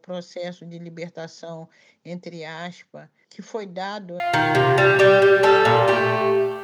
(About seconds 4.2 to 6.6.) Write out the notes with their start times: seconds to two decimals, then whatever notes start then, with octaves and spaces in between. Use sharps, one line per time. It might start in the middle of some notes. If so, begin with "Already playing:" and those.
Already playing: F4
4.34 D#3
4.55 C3
4.78 G3
4.99 G3 G4
5.22 G3
5.43 G3 A4
5.65 A#2
5.88 A3 G4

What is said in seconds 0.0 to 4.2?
processo de libertação entre aspas, que foi dado,